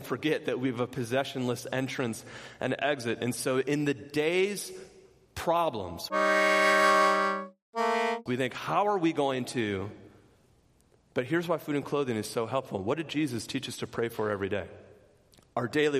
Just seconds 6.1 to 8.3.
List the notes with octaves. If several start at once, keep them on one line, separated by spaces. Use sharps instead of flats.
G3 D#4 C#5
A3 A#3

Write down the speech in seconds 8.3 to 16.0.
we think, how are we going to? But here's why food and clothing is so helpful. What did Jesus teach us to pray for every day? Our daily